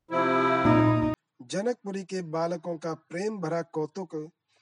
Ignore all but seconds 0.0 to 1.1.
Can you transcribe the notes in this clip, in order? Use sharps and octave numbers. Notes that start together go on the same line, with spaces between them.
C3 F3 E4
A#2 D#4